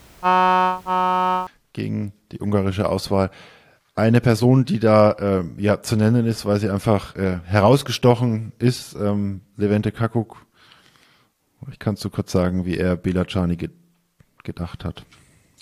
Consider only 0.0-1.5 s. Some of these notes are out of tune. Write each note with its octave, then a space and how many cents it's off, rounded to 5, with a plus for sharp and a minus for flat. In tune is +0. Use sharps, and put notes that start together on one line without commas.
F#3 -10
F#3 -15